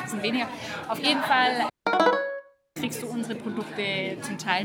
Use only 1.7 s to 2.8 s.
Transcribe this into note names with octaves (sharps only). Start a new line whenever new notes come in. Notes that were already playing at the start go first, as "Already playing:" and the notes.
A#4
F#4
E4
B4
C#5